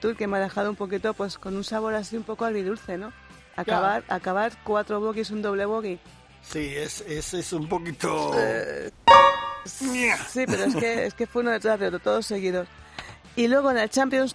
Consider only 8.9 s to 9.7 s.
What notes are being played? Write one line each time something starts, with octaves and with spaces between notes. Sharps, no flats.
C#5 A#5 D6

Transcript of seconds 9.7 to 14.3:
sí, pero es que, es que fue uno detrás de otro, todos seguidos. Y luego en el Champions